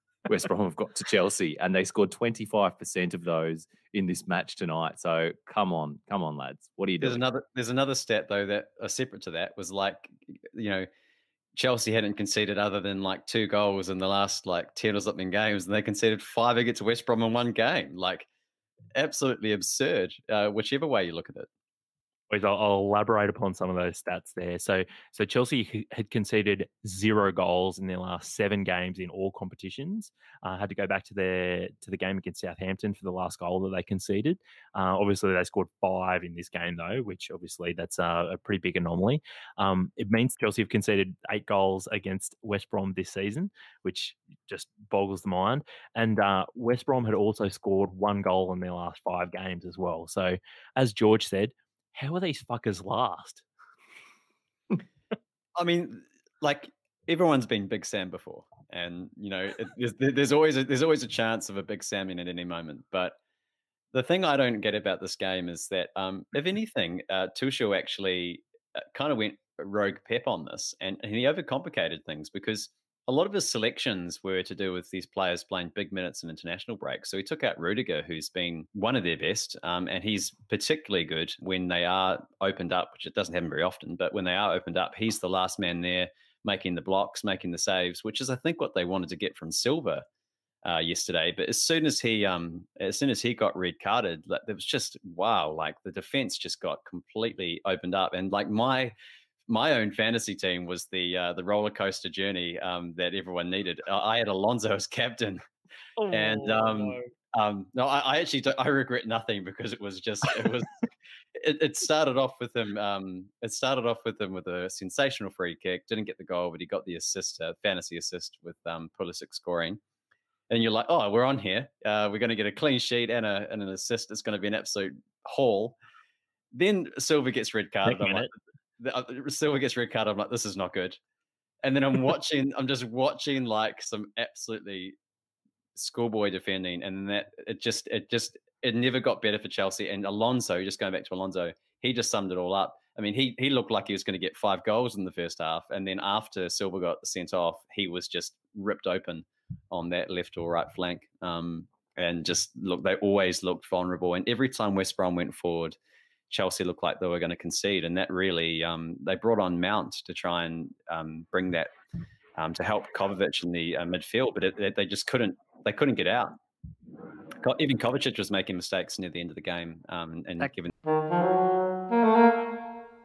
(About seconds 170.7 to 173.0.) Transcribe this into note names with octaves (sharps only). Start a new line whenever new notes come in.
D#3
F3
F#3
A#3
A3
A#3